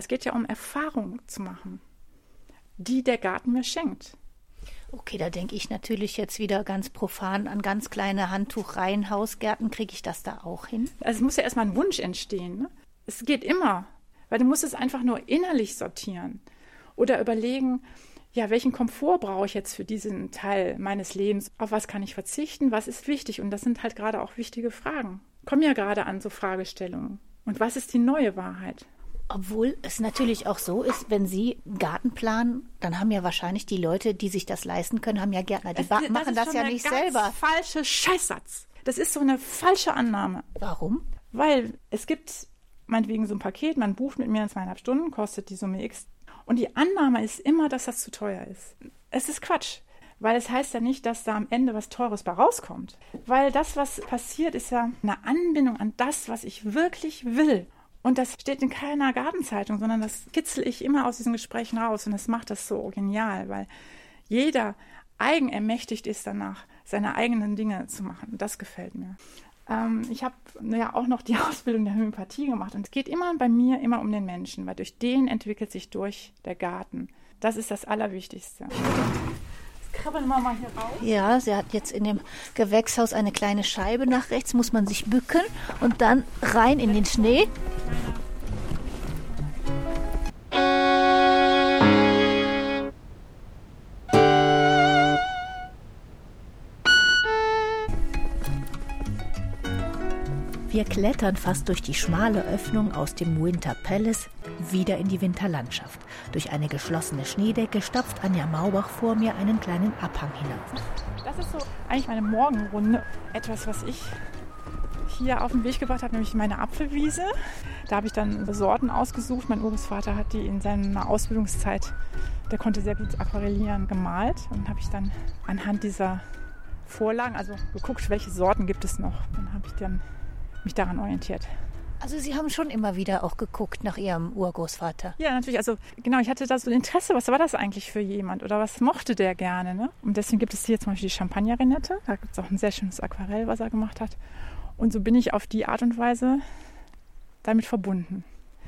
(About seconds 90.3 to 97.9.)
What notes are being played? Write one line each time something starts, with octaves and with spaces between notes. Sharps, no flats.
C#4 F#4
G#2 G#4
D3 G4 F#5
F#6
A4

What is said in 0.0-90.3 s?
Es geht ja um Erfahrungen zu machen, die der Garten mir schenkt. Okay, da denke ich natürlich jetzt wieder ganz profan an ganz kleine Handtuchreihenhausgärten. Kriege ich das da auch hin? Also es muss ja erstmal ein Wunsch entstehen. Ne? Es geht immer, weil du musst es einfach nur innerlich sortieren oder überlegen, ja, welchen Komfort brauche ich jetzt für diesen Teil meines Lebens? Auf was kann ich verzichten? Was ist wichtig? Und das sind halt gerade auch wichtige Fragen komme ja gerade an so Fragestellungen. Und was ist die neue Wahrheit? Obwohl es natürlich auch so ist, wenn Sie Garten planen, dann haben ja wahrscheinlich die Leute, die sich das leisten können, haben ja Gärtner. Die das, machen das, das ja nicht selber. Falsche Scheißsatz. Das ist so eine falsche Annahme. Warum? Weil es gibt meinetwegen so ein Paket, man bucht mit mir in zweieinhalb Stunden, kostet die Summe X. Und die Annahme ist immer, dass das zu teuer ist. Es ist Quatsch Weil es heißt ja nicht, dass da am Ende was Teures bei rauskommt. Weil das, was passiert, ist ja eine Anbindung an das, was ich wirklich will. Und das steht in keiner Gartenzeitung, sondern das kitzel ich immer aus diesen Gesprächen raus. Und das macht das so genial, weil jeder eigenermächtigt ist danach, seine eigenen Dinge zu machen. Das gefällt mir. Ähm, ich habe ja auch noch die Ausbildung der Homöopathie gemacht und es geht immer bei mir immer um den Menschen, weil durch den entwickelt sich durch der Garten. Das ist das Allerwichtigste. Jetzt krabbeln wir mal hier raus. Ja, sie hat jetzt in dem Gewächshaus eine kleine Scheibe nach rechts, muss man sich bücken und dann rein in den Schnee.